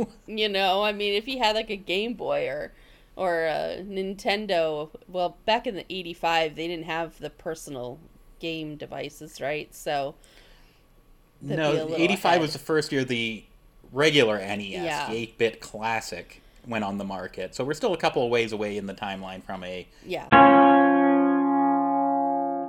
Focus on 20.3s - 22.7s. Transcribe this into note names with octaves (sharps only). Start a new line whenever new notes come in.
F3 C#4 C#5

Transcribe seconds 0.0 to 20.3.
You know, I mean, if he had like a Game Boy or or uh, Nintendo. Well, back in the '85, they didn't have the personal game devices, right? So a no, little 85 ahead. was the first year the regular NES, Yeah. the 8-bit classic, went on the market. So we're still a couple of ways away in the timeline from a Yeah.